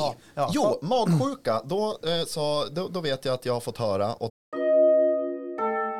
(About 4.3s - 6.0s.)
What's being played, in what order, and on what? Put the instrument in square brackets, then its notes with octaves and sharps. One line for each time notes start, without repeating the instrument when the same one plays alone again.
[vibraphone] C#4 F4 B4 [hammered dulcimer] D#5
[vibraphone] A3 G5 [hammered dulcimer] A4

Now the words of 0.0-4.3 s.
Ja, ja. Jo, magsjuka, då, eh, så, då, då vet jag att jag har fått höra, och